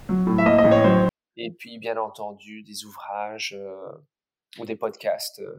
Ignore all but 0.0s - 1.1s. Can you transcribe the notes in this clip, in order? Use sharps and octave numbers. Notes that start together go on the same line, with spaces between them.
F#3
A2
E5
A#3 D#5
D#5
A1
C#5
F#3 C5